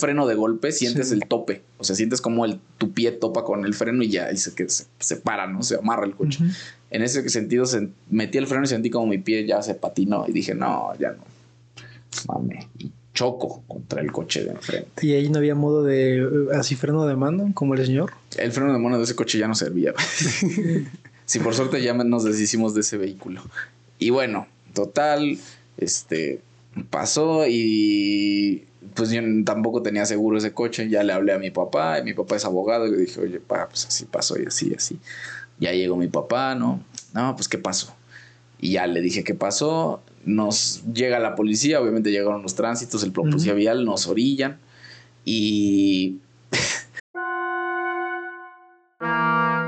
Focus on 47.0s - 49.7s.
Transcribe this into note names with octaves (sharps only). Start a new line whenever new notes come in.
F4 F#5
E3 A#3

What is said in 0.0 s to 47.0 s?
freno de golpe sientes Sí. el tope, o sea, sientes como el, tu pie topa con el freno y ya, y se, que se, se para, ¿no? Se amarra el coche. En ese sentido, se- metí el freno y sentí como mi pie ya se patinó y dije, no, ya no. Mame. Y choco contra el coche de enfrente. Y ahí no había modo de eh, así freno de mano, como el señor. El freno de mano de ese coche ya no servía. sí, por suerte ya nos deshicimos de ese vehículo. Y bueno, total, este pasó y pues yo tampoco tenía seguro ese coche. Ya le hablé a mi papá y mi papá es abogado y le dije, oye, pa, pues así pasó y así, y así. Ya llegó mi papá, ¿no? No, pues qué pasó. Y ya le dije qué pasó. Nos llega la policía, obviamente llegaron los tránsitos, el policía Ujú. vial, nos orillan. Y